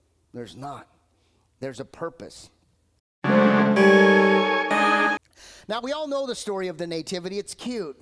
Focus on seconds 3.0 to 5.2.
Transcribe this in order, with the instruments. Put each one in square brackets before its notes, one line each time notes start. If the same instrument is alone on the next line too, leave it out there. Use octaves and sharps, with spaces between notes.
[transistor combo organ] C#3 F#3 D4 [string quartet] G#3 A3 C5
[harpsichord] G3 [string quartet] D#4 A4 A#4 [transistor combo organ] C#5 G#5
[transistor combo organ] G#3 D4 D#4 [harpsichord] D#5 [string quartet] G#5